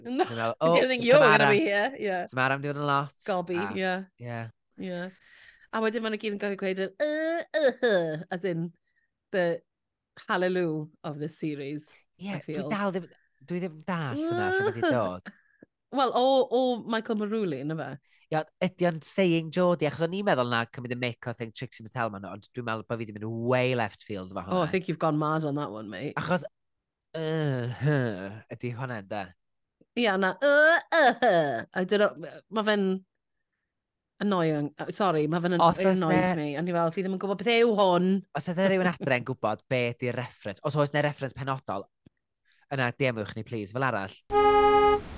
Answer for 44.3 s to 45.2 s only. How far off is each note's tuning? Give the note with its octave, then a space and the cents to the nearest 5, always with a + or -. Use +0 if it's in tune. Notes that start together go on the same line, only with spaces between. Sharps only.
C#4 -35 G#4 +0 G#5 -20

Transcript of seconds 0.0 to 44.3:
No, meddwl, oh, didn't think you were going to be here. Yeah. Tamara, I'm doing a lot. Gobi, ah, yeah. Yeah. Yeah. A wedyn maen nhw gyd yn gael ei gweud, yn, uh, uh, uh, as in the hallelujah of this series, yeah, I feel. Dwi dal ddim, dwi ddim das hwnna lle wedi dod. Wel, o, o Michael Maruli, yna fe? ia, ydy o'n saying Jodie, achos o'n i'n meddwl na cymryd y mic o thing Trixie Mattel ma'n ond dwi'n meddwl bod fi wedi mynd way left field efo hwnna. Oh, I think you've gone mad on that one, mate. Achos, uh, huh, ydy hwnna, da. Ia, na, uh, uh, uh, I don't know, mae fe'n annoying, sorry, mae fe'n annoyed me, ond i fel, fi ddim yn gwybod beth yw hwn. Os ydy rhywun adre yn gwybod beth ydy'r reference, os oes na reference penodol, yna, DM-wch ni, please, fel arall,